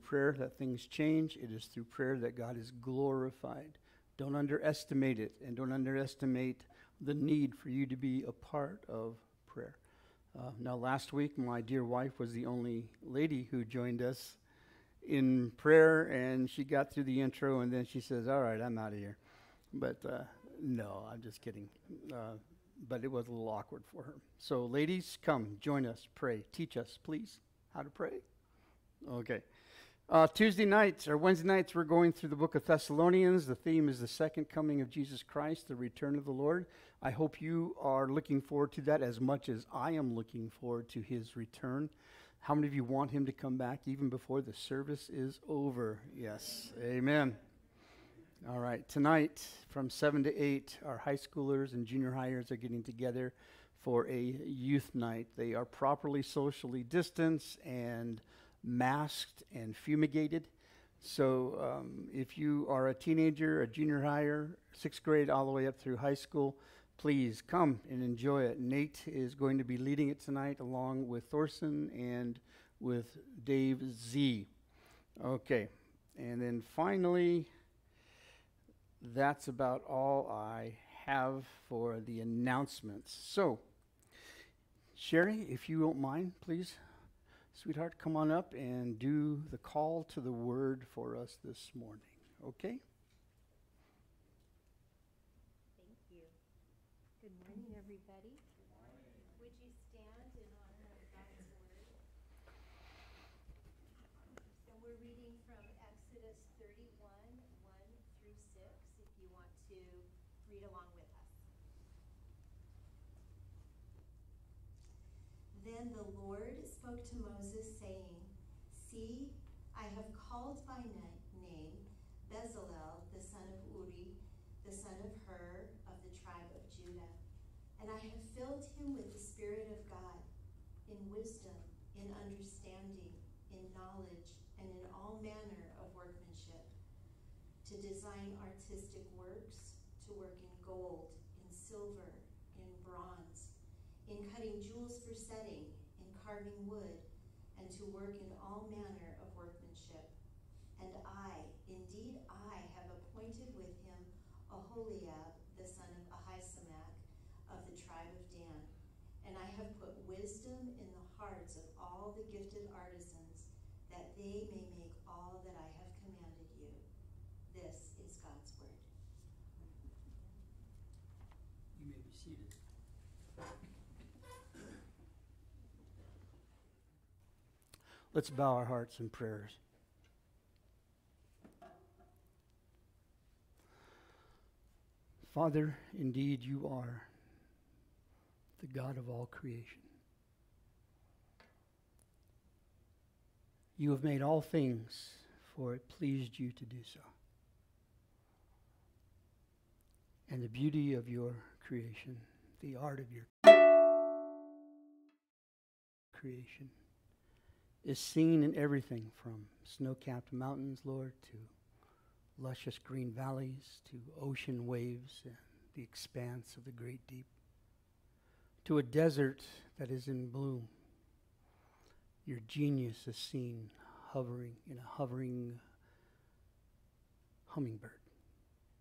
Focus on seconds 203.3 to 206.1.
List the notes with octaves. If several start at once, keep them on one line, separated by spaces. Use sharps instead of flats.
D4 F#4 E5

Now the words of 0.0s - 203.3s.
prayer that things change, it is through prayer that God is glorified. Don't underestimate it, and don't underestimate the need for you to be a part of prayer. Uh, now, last week, my dear wife was the only lady who joined us in prayer, and she got through the intro, and then she says, All right, I'm out of here. But uh, no, I'm just kidding. Uh, but it was a little awkward for her. So, ladies, come, join us, pray. Teach us, please, how to pray. Okay. Uh, Tuesday nights or Wednesday nights, we're going through the book of Thessalonians. The theme is the second coming of Jesus Christ, the return of the Lord. I hope you are looking forward to that as much as I am looking forward to his return. How many of you want him to come back even before the service is over? Yes. Amen. All right, tonight from 7 to 8, our high schoolers and junior hires are getting together for a youth night. They are properly socially distanced and masked and fumigated. So um, if you are a teenager, a junior hire, sixth grade, all the way up through high school, please come and enjoy it. Nate is going to be leading it tonight along with Thorson and with Dave Z. Okay, and then finally, that's about all I have for the announcements. So, Sherry, if you don't mind, please, sweetheart, come on up and do the call to the word for us this morning. Okay? Thank you. Good morning, everybody. Would you stand in honor of God's word? So we're reading from Exodus 31, 1 through 6, if you want to read along with us. Then the Lord spoke to Moses, saying, See, I have called by name Bezalel, the son of Uri, the son of Hur, of the tribe of Judah. And I have filled him with the Spirit of God, in wisdom, in understanding, in knowledge, and in all manner of workmanship, to design artistic works, to work in gold, in silver, in bronze, in cutting jewels for setting, in carving wood, and to work in all manner of workmanship. And I, indeed I, have appointed with him Aholiab, the son of Ahisamach, of the tribe of Dan. And I have put wisdom in the hearts of all the gifted artisans, that they may make all that I have commanded you. This is God's word. You may be seated. Let's bow our hearts in prayers. Father, indeed you are the God of all creation. You have made all things, for it pleased you to do so. And the beauty of your creation, the art of your